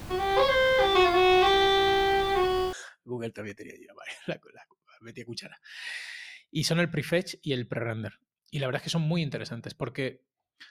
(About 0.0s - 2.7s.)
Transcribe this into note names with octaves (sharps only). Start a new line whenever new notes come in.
F#4
G4
C#5
C5
G4
F#4
F4
F#4
G4
F#4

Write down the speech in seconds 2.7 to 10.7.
Google también tenía la, la, metía cuchara. Y son el prefetch y el prerender. Y la verdad es que son muy interesantes porque